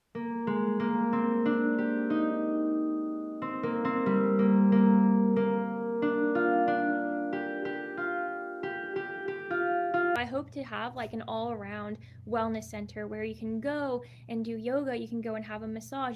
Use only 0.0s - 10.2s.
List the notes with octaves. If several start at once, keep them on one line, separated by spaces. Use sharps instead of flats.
A#3
G#3
A#3
C4
D4
G4
D#4
C4
A#3
C4
G3
A#3
A#3
A#3
D4
F4
D4
G4
G4
F4
G4
G4
G4
F4
F4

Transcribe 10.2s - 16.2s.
I hope to have like an all around wellness center where you can go and do yoga, you can go and have a massage,